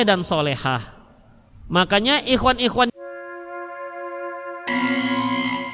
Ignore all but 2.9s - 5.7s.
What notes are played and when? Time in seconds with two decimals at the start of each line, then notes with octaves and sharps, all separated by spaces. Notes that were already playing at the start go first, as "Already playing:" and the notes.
2.94 F4 C#5
4.68 B3 C4 B5 C6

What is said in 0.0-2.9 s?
dan solehah. Makanya ikhwan-ikhwan